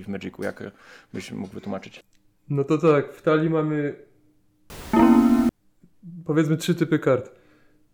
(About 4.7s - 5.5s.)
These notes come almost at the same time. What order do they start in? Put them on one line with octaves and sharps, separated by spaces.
A#3 E4 B3 C#4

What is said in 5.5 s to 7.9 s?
powiedzmy trzy typy kart.